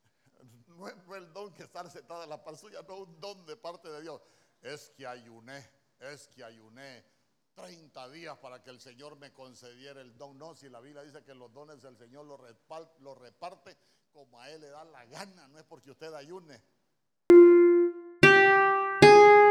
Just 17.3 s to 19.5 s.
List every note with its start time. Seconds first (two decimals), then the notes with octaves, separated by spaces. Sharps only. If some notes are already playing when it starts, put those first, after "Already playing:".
Already playing: F4
18.23 G4
19.02 G#4